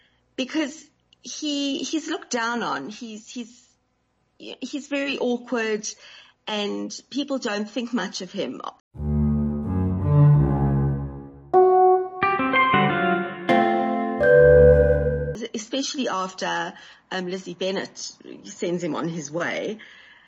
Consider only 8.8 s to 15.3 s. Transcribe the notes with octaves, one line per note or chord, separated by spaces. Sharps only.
D2
F#2
D3
C#2
F#4
G4
C4
C5 C6
D3 G3 F#4 F#5
F#3 F4
A3 C4 F4
D2 B4 D5 G6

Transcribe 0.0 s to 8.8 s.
because he, he's looked down on. He's, he's, he's very awkward and people don't think much of him,